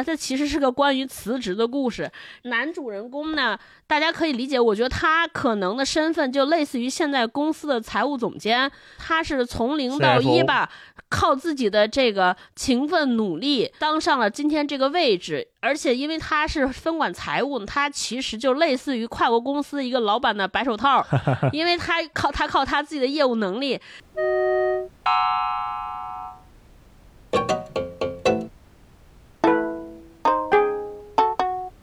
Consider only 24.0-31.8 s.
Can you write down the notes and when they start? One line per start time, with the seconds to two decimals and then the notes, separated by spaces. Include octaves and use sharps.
24.17 F#4 D#5
25.06 F#5 G#5 A#5 C6 D6 E6
27.34 B1 A#2 C#5 G5
27.49 F#3 D#4 D#5 F#5 B5
27.76 F2
28.02 F2
28.26 A1 F3 B4 E5 F#5
29.44 A3 E4 B4
30.25 D#4 C5
30.52 G#4 G5
31.18 F#4 A4
31.39 F#4